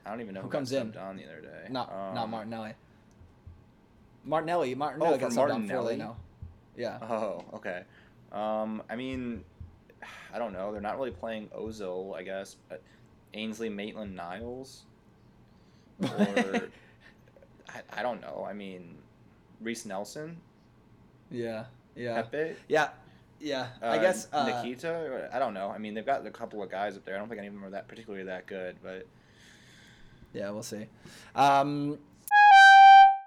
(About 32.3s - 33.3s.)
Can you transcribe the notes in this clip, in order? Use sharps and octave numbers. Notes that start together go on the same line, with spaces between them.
G#5
G5